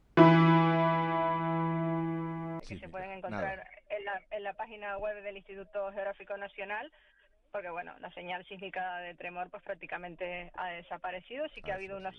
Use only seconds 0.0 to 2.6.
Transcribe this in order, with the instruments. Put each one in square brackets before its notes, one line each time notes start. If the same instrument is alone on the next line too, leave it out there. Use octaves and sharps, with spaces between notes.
[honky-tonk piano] E3 E4